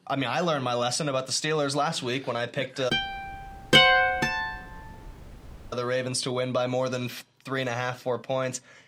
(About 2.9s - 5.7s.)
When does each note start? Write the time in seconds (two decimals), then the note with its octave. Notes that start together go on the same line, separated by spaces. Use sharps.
2.91 G5
3.73 C5 F#5
4.22 A5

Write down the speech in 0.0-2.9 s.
I mean, I learned my lesson about the Steelers last week when I picked uh,